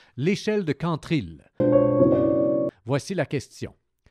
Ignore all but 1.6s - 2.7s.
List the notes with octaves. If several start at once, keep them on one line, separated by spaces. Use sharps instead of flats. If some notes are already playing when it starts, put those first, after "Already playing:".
Already playing: B2 G#3 B3 D4 F4 C5
C#5
C#3 F#3 B3 E4 C#5
D5